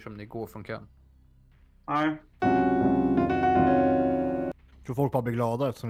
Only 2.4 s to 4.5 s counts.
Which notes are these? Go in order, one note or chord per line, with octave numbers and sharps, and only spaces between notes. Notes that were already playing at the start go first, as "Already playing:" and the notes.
C#2 C3 F#3 C#4 F4 F#4
C#2 C3 F#3 C#4 F4
F1 F2 D#3 F4
F#4
F#4
F1 F2 D#3 F4
C#4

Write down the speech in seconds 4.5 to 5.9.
Jag tror folk bara blir glada eftersom